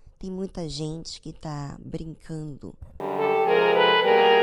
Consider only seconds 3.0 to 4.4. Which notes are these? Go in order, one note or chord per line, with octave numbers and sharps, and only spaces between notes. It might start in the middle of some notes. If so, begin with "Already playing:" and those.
Already playing: F#2 D3 G3
G4 A4
C3 F3 G#3 G#4 A#4
A4 B4
B2 G3 A#3 G#4 A#4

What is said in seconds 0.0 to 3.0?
Tem muita gente que está brincando